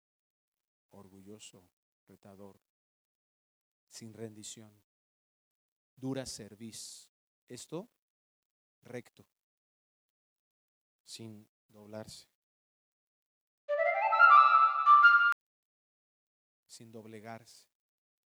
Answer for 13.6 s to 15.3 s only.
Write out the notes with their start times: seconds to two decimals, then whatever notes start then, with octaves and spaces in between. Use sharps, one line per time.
13.69 D5
13.78 E5
13.85 F5
13.94 G5
14.02 A5
14.12 E6
14.19 F6
14.30 D6
14.37 E6
14.86 D6
15.03 F6